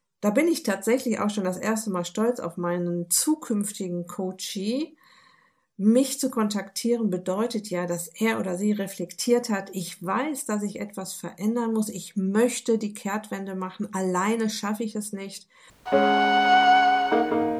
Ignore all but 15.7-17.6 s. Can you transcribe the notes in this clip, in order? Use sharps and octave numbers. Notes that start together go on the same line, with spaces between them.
G#3 C#4 F#5
A#3 D#4
A#3 D#4